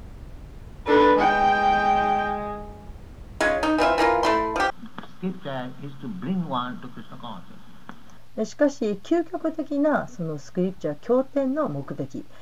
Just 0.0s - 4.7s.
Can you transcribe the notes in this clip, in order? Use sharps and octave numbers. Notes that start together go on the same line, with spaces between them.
D4 A4 B4
G#3 G5
G#3 C#4 F4
D#4
E3 C4 F4 E5
E3 A#3 D#4 F4
A3 E4 C6
F3 G4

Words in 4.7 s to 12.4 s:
scripture is to bring one to Krishna consciousness. でしかし究極的なそのスクリプチャー経典の目的